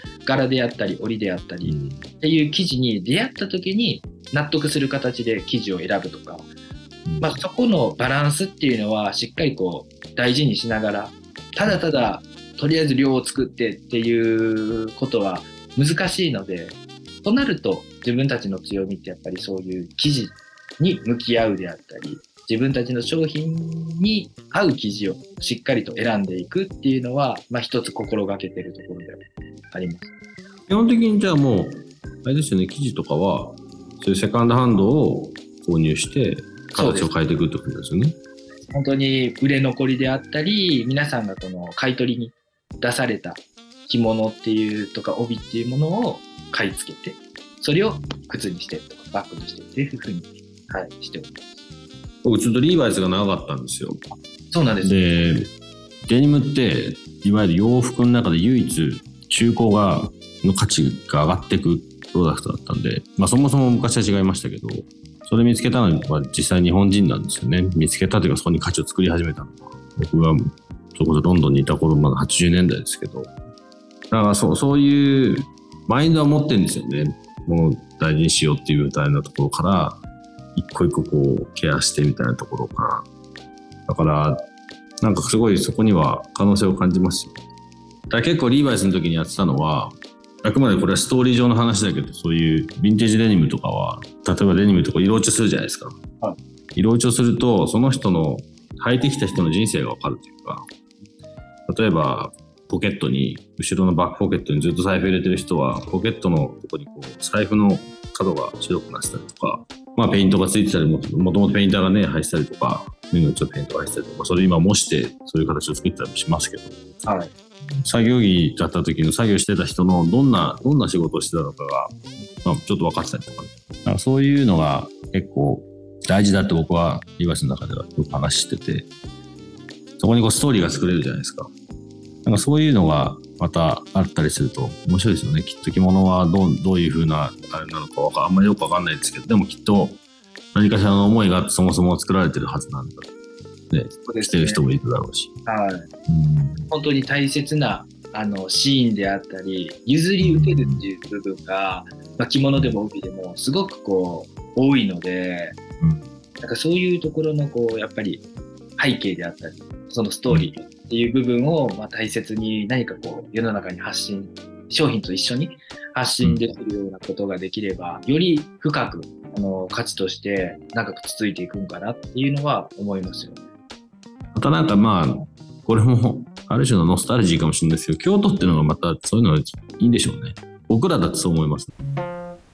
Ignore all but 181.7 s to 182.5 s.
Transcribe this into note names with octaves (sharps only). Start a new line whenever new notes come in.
C#3
F3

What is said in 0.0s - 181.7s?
柄であったり織であったりっていう生地に出会った時に納得する形で生地を選ぶとか、まあ、そこのバランスっていうのはしっかりこう大事にしながらただただとりあえず量を作ってっていうことは難しいのでとなると自分たちの強みってやっぱりそういう生地に向き合うであったり自分たちの商品に合う生地をしっかりと選んでいくっていうのは、まあ、一つ心がけてるところであります。基本的にじゃあもう、あれですよね、生地とかは、そういうセカンドハンドを購入して、形を変えていくってことですよね。本当に売れ残りであったり、皆さんがこの買い取りに出された着物っていうとか帯っていうものを買い付けて、それを靴にしてとかバッグにしてっていうふうに、はい、しております。僕ちょっとリーバイスが長かったんですよ。そうなんです、で、デニムって、いわゆる洋服の中で唯一中古がの価値が上がっていくプロダクトだったんで、まあ、そもそも昔は違いましたけどそれ見つけたのは実際日本人なんですよね。見つけたというかそこに価値を作り始めたのは僕が そこそロンドンにいた頃まだ80年代ですけど。だからそうそういうマインドは持ってるんですよね。もう大事にしようっていうみたいなところから一個一個こうケアしてみたいなところか。らだからなんかすごいそこには可能性を感じますよ。だ結構リーバイスの時にやってたのはあくまでこれはストーリー上の話だけどそういうヴィンテージデニムとかは例えばデニムとか色落ちするじゃないですか、はい、色落ちをするとその人の履いてきた人の人生がわかるというか例えばポケットに後ろのバックポケットにずっと財布入れてる人はポケットのとこにこう財布の角が白くなってたりとかまあペイントがついてたりももともとペインターがね入ってたりとか目のちょっとペイントが入ってたりとかそれ今模してそういう形を作ったりもしますけど、はい、作業着だった時の作業してた人のどんな、どんな仕事をしてたのかが、まあ、ちょっと分かってたりとか、ね、かそういうのが結構大事だって僕はリーバイスの中ではよく話してて、そこにこうストーリーが作れるじゃないですか。なんかそういうのがまたあったりすると面白いですよね。きっと着物はどうどういうふうなあれなのかわかあんまりよくわかんないですけど、でもきっと何かしらの思いがそもそも作られてるはずなんだ。ね、してる人もいるだろうし。はい。うん本当に大切なあのシーンであったり譲り受けるっていう部分が、まあ、着物でも帯でもすごくこう多いので、うんなんかそういうところのこうやっぱり背景であったりそのストーリーっていう部分をまあ大切に何かこう世の中に発信商品と一緒に発信できるようなことができればより深くあの価値として長く続いていくんかなっていうのは思いますよね。またなんかまあ、これもある種のノスタルジーかもしれないですけど、京都っていうのがまたそういうのいいんでしょうね。僕らだってそう思います。